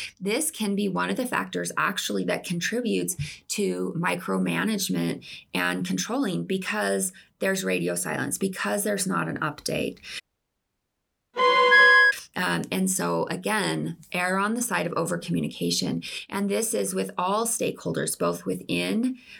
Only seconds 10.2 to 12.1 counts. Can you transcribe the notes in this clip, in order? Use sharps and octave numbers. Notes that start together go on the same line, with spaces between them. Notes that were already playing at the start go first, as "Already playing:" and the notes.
B4 C#5 C6
G#6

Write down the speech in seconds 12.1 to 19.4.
Um, and so, again, err on the side of over communication. And this is with all stakeholders, both within